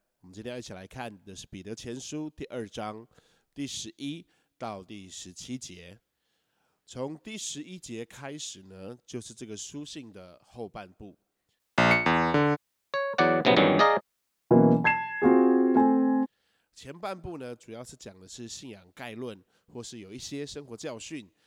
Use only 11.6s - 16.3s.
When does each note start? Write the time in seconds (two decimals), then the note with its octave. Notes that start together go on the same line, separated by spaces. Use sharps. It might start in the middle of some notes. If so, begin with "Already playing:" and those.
11.78 A#1
11.91 C#7
12.06 E2
12.34 D3
12.94 C#5
13.18 E2 F#3 D5 F#5
13.45 A#1 C3 F#3 B3
13.56 E2 G2 D#3 F#3 G3 C#4
13.79 G#4 D5 D#5 F5 A#5
14.51 B2 E3 F#3 A#3 C#4
14.84 A5 G#6 C7 E7
15.22 C4 F4 F#4 G#4
15.75 A3 C4 G#5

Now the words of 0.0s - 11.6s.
我们今天要一起来看的是《彼得前书》第二章第十一到第十七节。从第十一节开始呢，就是这个书信的后半部。